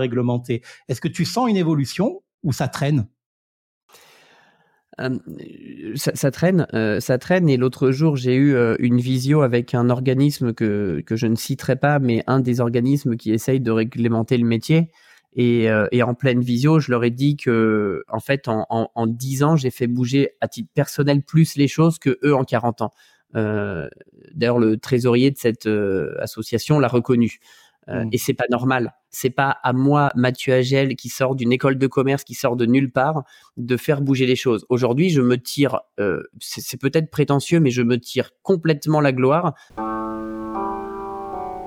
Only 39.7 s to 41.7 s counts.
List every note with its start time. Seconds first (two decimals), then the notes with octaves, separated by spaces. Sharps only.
39.77 A2 A3
40.55 G3
41.33 F#3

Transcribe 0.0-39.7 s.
réglementé. Est-ce que tu sens une évolution ou ça traîne? Ça, ça, traîne, euh, ça traîne. Et l'autre jour, j'ai eu euh, une visio avec un organisme que que je ne citerai pas, mais un des organismes qui essaye de réglementer le métier. Et, euh, en pleine visio, je leur ai dit que, en fait, en, en, en 10 ans, j'ai fait bouger à titre personnel plus les choses que eux en 40 ans. Euh, D'ailleurs, le trésorier de cette euh, association l'a reconnu. Euh, mmh. Et c'est pas normal. C'est pas à moi, Mathieu Agel, qui sort d'une école de commerce, qui sort de nulle part, de faire bouger les choses. Aujourd'hui, je me tire, euh, c'est peut-être prétentieux, mais je me tire complètement la gloire